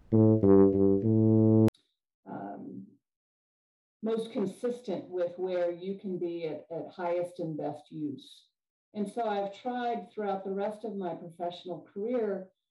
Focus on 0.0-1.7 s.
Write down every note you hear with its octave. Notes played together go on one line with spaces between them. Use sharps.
A2
G2
G2
A2